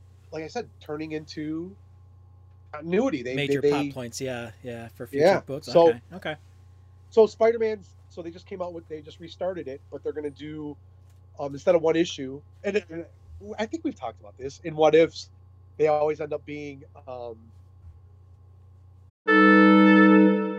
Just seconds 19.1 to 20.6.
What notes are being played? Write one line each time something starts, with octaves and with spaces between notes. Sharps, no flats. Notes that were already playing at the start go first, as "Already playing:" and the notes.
G3 D#4 A4 B4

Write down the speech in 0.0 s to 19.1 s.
like I said turning into continuity. They Major they, plot they, points, yeah, yeah, for future Yeah, books. so- okay, okay. so Spider-Man. So they just came out with they just restarted it, but they're going to do um instead of one issue, and, and I think we've talked about this in what ifs. They always end up being um